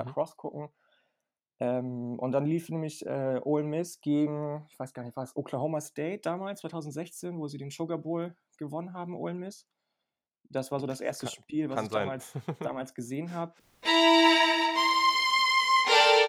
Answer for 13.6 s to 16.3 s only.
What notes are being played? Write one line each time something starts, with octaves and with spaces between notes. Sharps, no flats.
E4 A#5
C6
A4 A#4 D5 G5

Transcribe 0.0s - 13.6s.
Lacrosse gucken. Ähm, und dann lief nämlich äh, Ole Miss gegen, ich weiß gar nicht was, Oklahoma State damals, 2016, wo sie den Sugar Bowl gewonnen haben, Ole Miss. Das war so das erste kann, Spiel, was ich damals, damals, gesehen habe.